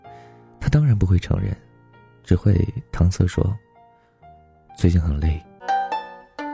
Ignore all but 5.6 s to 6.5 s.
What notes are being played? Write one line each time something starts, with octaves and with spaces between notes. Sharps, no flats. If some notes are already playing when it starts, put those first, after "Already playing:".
Already playing: F#3 B3
G5
A5
D4